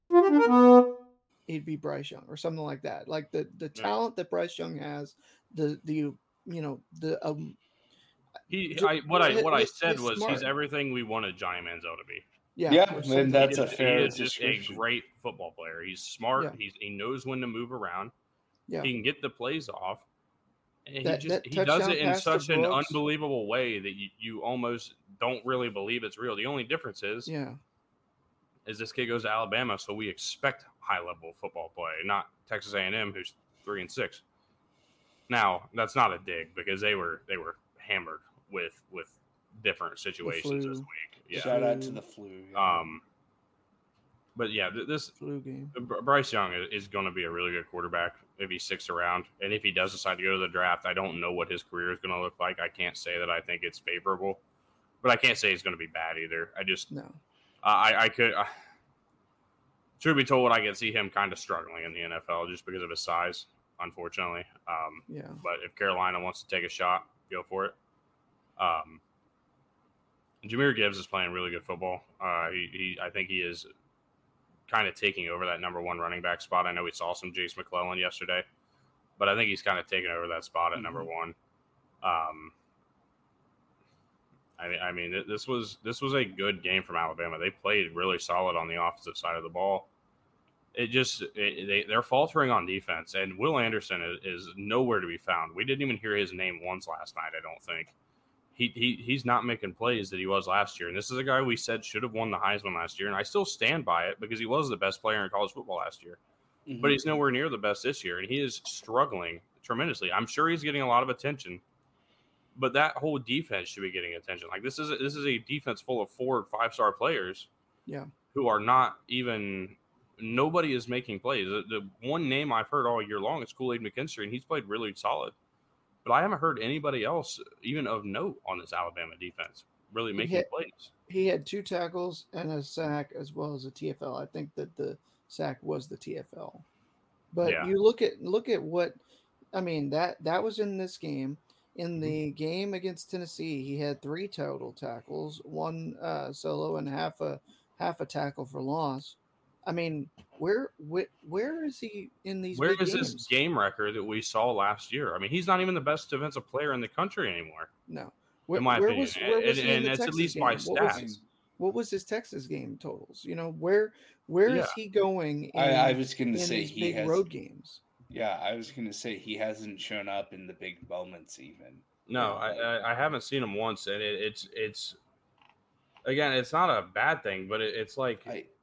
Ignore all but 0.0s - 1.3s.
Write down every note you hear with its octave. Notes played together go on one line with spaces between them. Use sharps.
F4
G4
D4
A#4
B3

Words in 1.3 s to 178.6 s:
he'd be Bryce Young or something like that. Like the the Yeah. talent that Bryce Young has, the the you know the um He, I, what I what I said was smart. he's everything we wanted Johnny Manziel to be. yeah Yeah, and that's he a is, fair he is just a great football player. He's smart. Yeah. He's he knows when to move around. Yeah. He can get the plays off. And That- he just that he does it in such an Brooks. unbelievable way that you, you almost don't really believe it's real. The only difference is yeah is this kid goes to Alabama, so we expect high level football play, not Texas A and M, who's three and six. Now that's not a dig because they were they were hammered with with different situations this week. Yeah. Shout out to the flu. yeah. Um. But yeah, this flu game. Bryce Young is, going to be a really good quarterback if he sticks around, and if he does decide to go to the draft, I don't know what his career is going to look like. I can't say that I think it's favorable, but I can't say he's going to be bad either. I just No, I, I could. Uh, truth be told, I can see him kind of struggling in the NFL just because of his size, unfortunately. Um, yeah but if Carolina wants to take a shot, go for it. Um, Jahmyr Gibbs is playing really good football. Uh, he, he, I think he is kind of taking over that number one running back spot. I know we saw some Jase McClellan yesterday, but I think he's kind of taking over that spot at number one. Um, I mean, I mean, this was this was a good game from Alabama. They played really solid on the offensive side of the ball. It just it, they they're faltering on defense, and Will Anderson is, is nowhere to be found. We didn't even hear his name once last night. I don't think he, he he's not making plays that he was last year. And this is a guy we said should have won the Heisman last year, and I still stand by it because he was the best player in college football last year. Mhm. But he's nowhere near the best this year, and he is struggling tremendously. I'm sure he's getting a lot of attention but that whole defense should be getting attention. Like this is a, this is a defense full of four five star players. Yeah. Who are not even nobody is making plays. The, the one name I've heard all year long is Kool Aid McKinstry, and he's played really solid. But I haven't heard anybody else, even of note, on this Alabama defense really making hit- plays. He had two tackles and a sack as well as a TFL. I think that the sack was the TFL. But Yeah. you look at look at what I mean that that was in this game. In the game against Tennessee, he had three total tackles, one uh, solo, and half a half a tackle for loss. I mean, where where, where is he in these? Where big is games? this game record that we saw last year? I mean, he's not even the best defensive player in the country anymore. No. Where, in my where opinion. was, where was and he in and the it's at least game? by What was stats. his- what was his Texas game totals? You know, where where is Yeah. he going in, I, I was going to say these he big has. road games? Yeah, I was going to say he hasn't shown up in the big moments even. No, I, I, I haven't seen him once, and it, it's it's again, it's not a bad thing, but it, it's like I